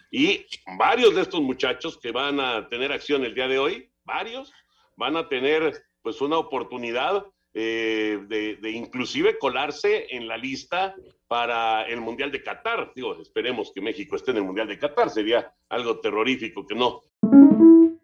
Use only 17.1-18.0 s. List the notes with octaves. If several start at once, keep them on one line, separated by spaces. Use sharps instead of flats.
A3
C#4
D#4
A3
E4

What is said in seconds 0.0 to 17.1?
Y varios de estos muchachos que van a tener acción el día de hoy, varios, van a tener pues una oportunidad eh, de, de, inclusive colarse en la lista para el Mundial de Qatar. Digo, esperemos que México esté en el Mundial de Qatar, sería algo terrorífico que no,